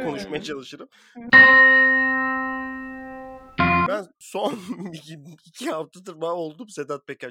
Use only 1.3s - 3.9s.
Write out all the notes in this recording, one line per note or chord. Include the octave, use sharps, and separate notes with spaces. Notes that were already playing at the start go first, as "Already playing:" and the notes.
C4 C5 A#6
F2 F4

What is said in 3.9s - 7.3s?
Ben son iki, iki haftadır ben oldum Sedat Peker.